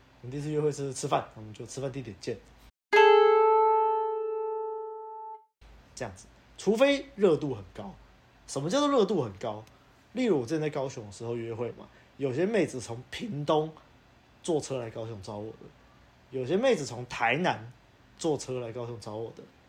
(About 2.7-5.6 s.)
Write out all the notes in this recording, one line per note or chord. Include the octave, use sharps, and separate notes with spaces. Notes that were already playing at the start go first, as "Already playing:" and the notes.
G#4 A4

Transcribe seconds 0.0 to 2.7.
我们第一次约会是吃饭，我们就吃饭地点见，